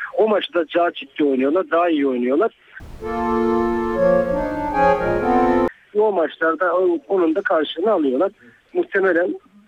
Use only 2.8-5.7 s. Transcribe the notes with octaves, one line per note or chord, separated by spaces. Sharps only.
A#3 F4 A4
F3 A#3 C#5
D4 D#4
F3 C#4 G#4 C#5 G5 G#5
A#2 G#3 A#4
B3 C4 F4 A4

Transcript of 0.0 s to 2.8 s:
O maçta daha ciddi oynuyorlar, daha iyi oynuyorlar.